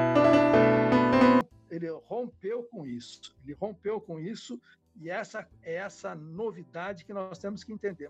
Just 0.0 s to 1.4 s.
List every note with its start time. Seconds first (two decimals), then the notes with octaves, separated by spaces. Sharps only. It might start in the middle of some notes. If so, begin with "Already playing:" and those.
Already playing: B2 E4
0.15 D4
0.24 E4
0.33 D4
0.53 B2 A3
0.92 B3
1.13 C4
1.21 B3